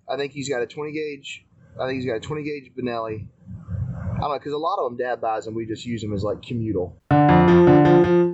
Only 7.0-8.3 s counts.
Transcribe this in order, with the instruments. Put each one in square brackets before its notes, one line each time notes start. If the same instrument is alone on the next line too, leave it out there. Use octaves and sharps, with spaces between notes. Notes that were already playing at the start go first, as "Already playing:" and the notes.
[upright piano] D3
F2
F3
D3
F3
F3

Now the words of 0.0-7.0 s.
I think he's got a 20 gauge. I think he's got a 20 gauge Benelli. I don't know because a lot of them Dad buys and we just use them as like commutal.